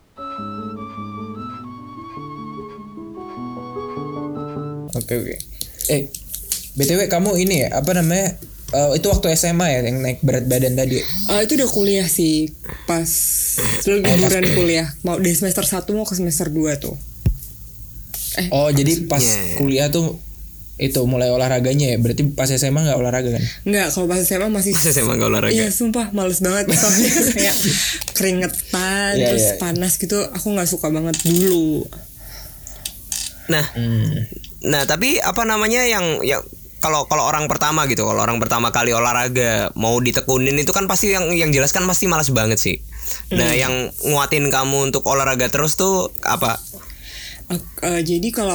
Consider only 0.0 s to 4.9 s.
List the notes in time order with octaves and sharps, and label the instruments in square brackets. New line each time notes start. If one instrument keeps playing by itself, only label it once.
[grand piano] C#4 [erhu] E6
[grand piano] G#2
A3
[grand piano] C#4 [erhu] D6
[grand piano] G#2
A3
[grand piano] B2 [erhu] E6
[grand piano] B2
[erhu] C#6
[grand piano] D4
E4
D3
A3
G#4
G#3
E4
[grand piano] F#4 [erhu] C#6
[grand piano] B2
B3
G#4
D3
D4
[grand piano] D3 [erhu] E6
[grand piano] D3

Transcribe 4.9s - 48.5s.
Oke oke. Eh, btw kamu ini ya apa namanya? eh, itu waktu SMA ya yang naik berat badan tadi. Eh, itu udah kuliah sih pas liburan kuliah mau dari semester 1 mau ke semester 2 tuh. Eh, Oh jadi pas Iya. kuliah tuh itu mulai olahraganya ya. Berarti pas SMA nggak olahraga kan? Enggak, kalau pas SMA masih Masa SMA nggak olahraga? Iya, sumpah males banget soalnya kayak keringetan Iya, terus iya. panas gitu. Aku nggak suka banget dulu. Nah, Hmm. nah tapi apa namanya yang yang kalau kalau orang pertama gitu, kalau orang pertama kali olahraga mau ditekunin itu kan pasti yang yang jelas kan pasti malas banget sih. Nah, Hmm. yang nguatin kamu untuk olahraga terus tuh apa? Ak- eh, jadi kalau